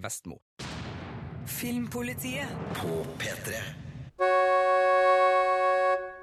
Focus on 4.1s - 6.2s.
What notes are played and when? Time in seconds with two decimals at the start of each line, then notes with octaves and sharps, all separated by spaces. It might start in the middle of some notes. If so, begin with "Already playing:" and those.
4.20 F#4 C#5